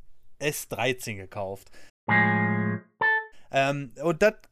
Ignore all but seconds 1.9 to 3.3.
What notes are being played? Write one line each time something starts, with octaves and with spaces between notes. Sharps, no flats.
A2 F3 G#3 G#4
A4